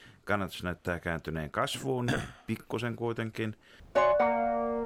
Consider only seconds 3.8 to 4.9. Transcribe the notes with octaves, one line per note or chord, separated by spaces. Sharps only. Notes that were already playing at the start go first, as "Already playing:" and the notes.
F#4 C#5 D5 E5 G#5 C6
A#3 D5 F#5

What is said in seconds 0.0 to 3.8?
kannatus näyttää kääntyneen kasvuun, pikkusen kuitenkin.